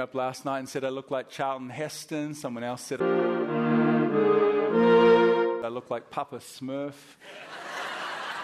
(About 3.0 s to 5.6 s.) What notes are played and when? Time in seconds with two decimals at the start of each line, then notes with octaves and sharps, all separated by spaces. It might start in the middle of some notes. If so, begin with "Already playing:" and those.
Already playing: F3 A#3 D4 G4 A#4
3.47 D#3 A#3 F4
4.10 D3 G#3 D#4 G#4
4.73 F3 A#3 F4 A#4